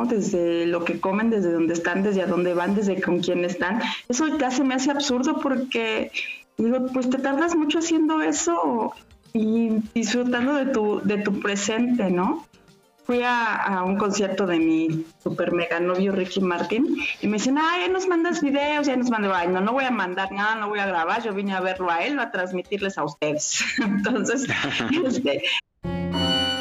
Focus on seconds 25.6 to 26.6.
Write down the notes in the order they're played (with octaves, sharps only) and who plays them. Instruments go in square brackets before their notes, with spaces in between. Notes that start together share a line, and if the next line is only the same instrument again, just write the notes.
[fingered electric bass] F2 C#3 F3 [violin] C#4
[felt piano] F#2 [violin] C4 F#6